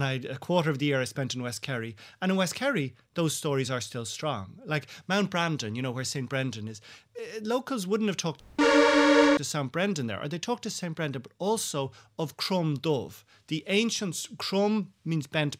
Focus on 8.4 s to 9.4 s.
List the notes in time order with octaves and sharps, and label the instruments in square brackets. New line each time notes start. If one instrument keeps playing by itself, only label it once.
[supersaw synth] D4 A#4 C#5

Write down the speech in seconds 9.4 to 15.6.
to St Brendan there. Or they talked to St Brendan but also of Crom Dubh. The ancient Crom means bent